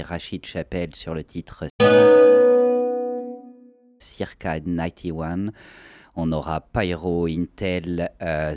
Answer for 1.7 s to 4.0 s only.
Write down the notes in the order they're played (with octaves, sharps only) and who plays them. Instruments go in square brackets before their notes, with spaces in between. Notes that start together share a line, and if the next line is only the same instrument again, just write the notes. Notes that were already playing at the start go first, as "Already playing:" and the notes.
[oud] B3 C#4 D#4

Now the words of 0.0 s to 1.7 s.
Rachid Chappelle sur le titre